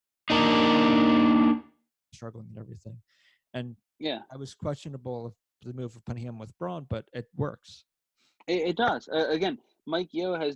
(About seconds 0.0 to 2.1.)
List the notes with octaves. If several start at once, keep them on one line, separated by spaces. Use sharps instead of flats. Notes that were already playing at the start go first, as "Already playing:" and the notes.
A#3 D4 D#4